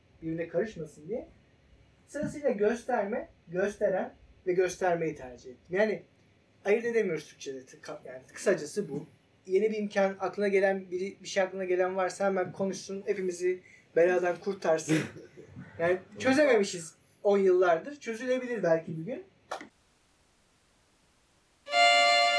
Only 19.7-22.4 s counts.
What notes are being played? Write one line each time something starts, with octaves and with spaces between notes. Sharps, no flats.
D5 F5